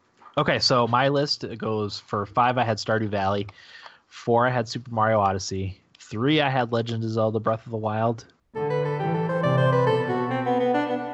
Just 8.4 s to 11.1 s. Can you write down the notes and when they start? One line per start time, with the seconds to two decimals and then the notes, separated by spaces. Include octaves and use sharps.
8.55 D3 A4
8.70 B4
8.85 A4
8.99 E3 G4
9.14 A4
9.29 C5
9.43 C3 D5
9.58 C5
9.72 B4
9.87 B2 A4
10.09 F#4
10.30 C4
10.46 B3
10.60 B3
10.74 D4
10.89 B3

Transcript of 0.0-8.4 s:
Okay, so my list goes for five. I had Stardew Valley. Four, I had Super Mario Odyssey. Three, I had Legend of Zelda: Breath of the Wild.